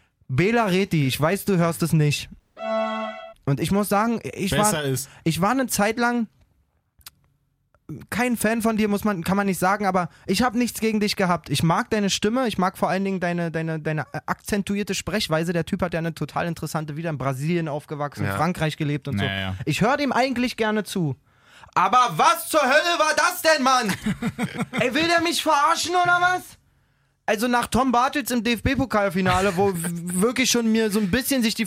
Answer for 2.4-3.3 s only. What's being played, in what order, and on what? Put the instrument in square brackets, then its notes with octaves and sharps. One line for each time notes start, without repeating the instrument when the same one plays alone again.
[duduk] A3 [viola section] E5 F#5